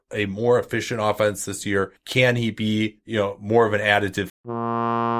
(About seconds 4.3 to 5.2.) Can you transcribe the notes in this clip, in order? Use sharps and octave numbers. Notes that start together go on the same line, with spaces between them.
A#2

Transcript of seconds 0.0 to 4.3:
a more efficient offense this year, can he be you know more of an additive